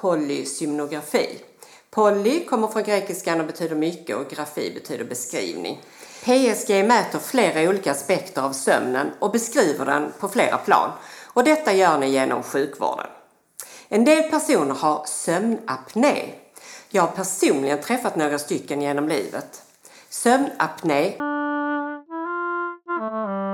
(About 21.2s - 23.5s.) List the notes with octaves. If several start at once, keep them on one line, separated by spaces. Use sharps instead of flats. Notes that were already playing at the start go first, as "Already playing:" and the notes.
Already playing: D4
E4
F4
F4
A3
A3
G3